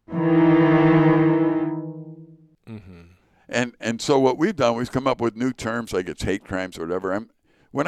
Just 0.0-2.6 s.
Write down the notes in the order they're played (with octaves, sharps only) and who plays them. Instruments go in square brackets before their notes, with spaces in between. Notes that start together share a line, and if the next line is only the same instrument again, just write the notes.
[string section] D#3 E3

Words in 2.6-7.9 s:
Mm-hmm. And and so what we've done, we've come up with new terms like it's hate crimes or whatever. I'm, when